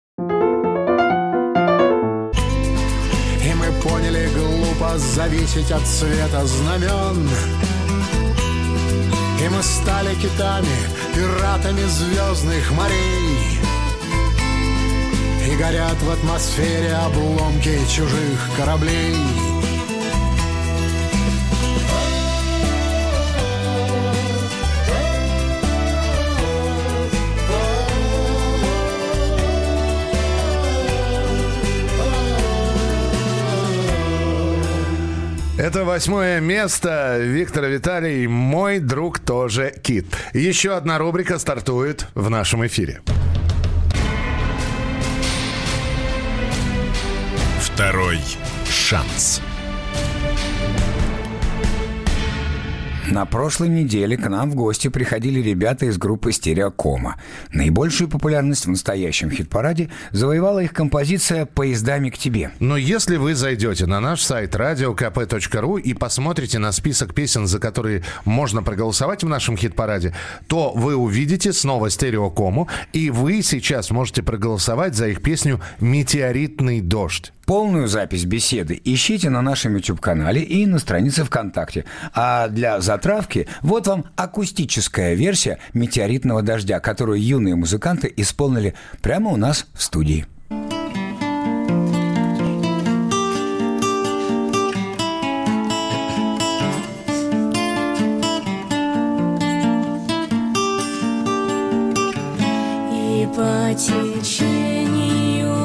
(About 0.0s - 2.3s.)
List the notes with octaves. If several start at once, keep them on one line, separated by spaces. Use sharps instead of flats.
F3
G#4
B3 F4 A4
A4
F3 A4
C#5
B3 F4 D5
F5
F3 F#5
B3 F4
F3 F5
D5
B3 F4 C#5
A4
A2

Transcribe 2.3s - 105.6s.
И мы поняли глупо зависеть от цвета знамен. И мы стали китами, пиратами звездных морей. И горят в атмосфере обломки чужих кораблей Это восьмое место. Виктор Виталий, мой друг тоже кит. Еще одна рубрика стартует в нашем эфире. Второй шанс. На прошлой неделе к нам в гости приходили ребята из группы «Стереокома». Наибольшую популярность в настоящем хит-параде завоевала их композиция «Поездами к тебе». Но если вы зайдете на наш сайт radiokp.ru и посмотрите на список песен, за которые можно проголосовать в нашем хит-параде, то вы увидите снова стереокому, и вы сейчас можете проголосовать за их песню «Метеоритный дождь». Полную запись беседы ищите на нашем YouTube-канале и на странице ВКонтакте. А для затравки вот вам акустическая версия «Метеоритного дождя», которую юные музыканты исполнили прямо у нас в студии. И по